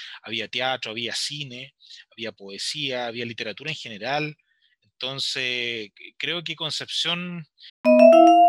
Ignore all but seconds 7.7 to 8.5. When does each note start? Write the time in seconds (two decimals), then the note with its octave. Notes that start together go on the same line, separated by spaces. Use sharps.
7.85 B3 D#5
7.99 E5
8.13 E4 F5
8.27 F5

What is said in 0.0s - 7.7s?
Había teatro, había cine, había poesía, había literatura en general. Entonces, creo que Concepción